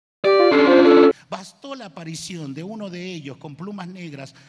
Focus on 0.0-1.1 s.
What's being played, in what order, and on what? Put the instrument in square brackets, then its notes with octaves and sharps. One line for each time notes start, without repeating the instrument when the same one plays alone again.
[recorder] G4 [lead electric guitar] D5
[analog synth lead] F4
[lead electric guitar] C#4 D4 [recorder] A4 [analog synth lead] C6
[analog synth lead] F4 [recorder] C5
[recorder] A4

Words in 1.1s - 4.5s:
Bastó la aparición de uno de ellos con plumas negras,